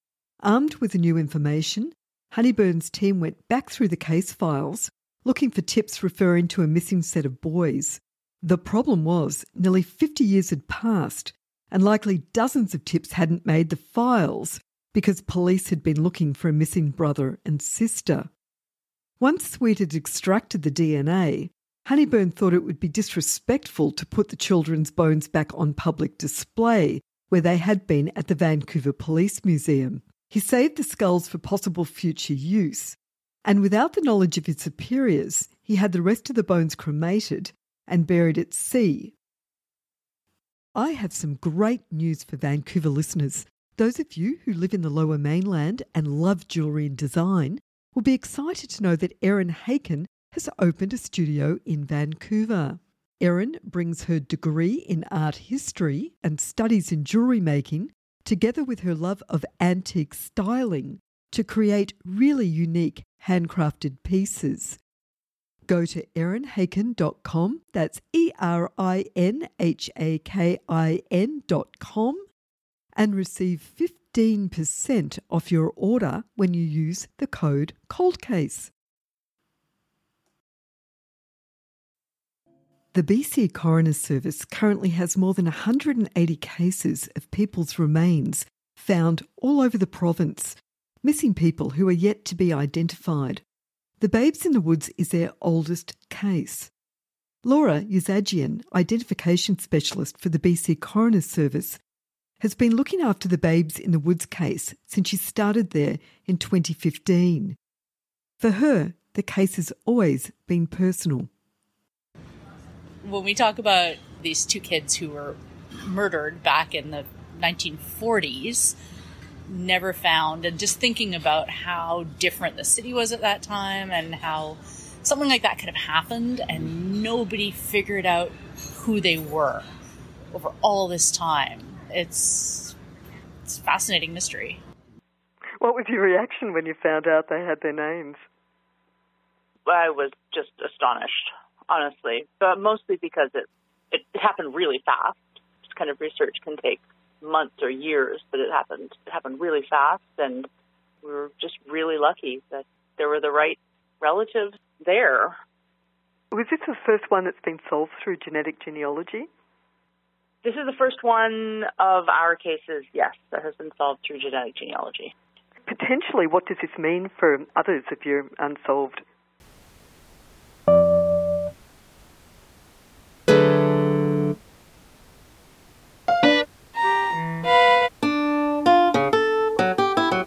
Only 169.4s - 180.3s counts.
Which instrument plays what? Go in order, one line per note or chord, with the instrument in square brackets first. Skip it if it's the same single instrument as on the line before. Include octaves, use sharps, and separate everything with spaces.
[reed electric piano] F2 D5
[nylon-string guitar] D3 F#3 A3 G#4 B4
[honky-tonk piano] F5
[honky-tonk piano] D4 [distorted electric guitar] B4
[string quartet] G4 A#5
E3
B4 F5 B5
[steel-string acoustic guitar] D4
F4
C#3
A4
F#3
G4
E4
F#3